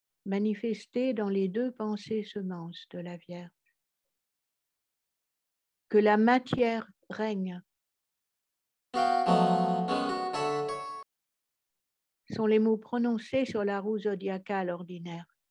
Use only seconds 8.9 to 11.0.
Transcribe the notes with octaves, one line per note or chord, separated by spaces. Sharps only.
B3 F#4 F5 G5
F3 F#3 A3 B3 D#4
D#3 G#3 B3 C#4
F#4
D3 A4 C#5 E5 B5
C#5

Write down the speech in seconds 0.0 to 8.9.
manifestée dans les deux pensées semences de la Vierge. Que la matière règne